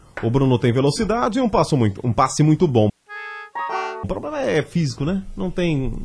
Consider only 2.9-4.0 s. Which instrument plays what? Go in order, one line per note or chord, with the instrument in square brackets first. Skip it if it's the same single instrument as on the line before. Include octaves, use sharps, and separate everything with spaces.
[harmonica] G#4 A4
[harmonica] C#5 [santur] A#5 D#6
[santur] A3 F#4 [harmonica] D4 G5 F6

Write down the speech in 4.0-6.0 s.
O problema é físico, né? Não tem.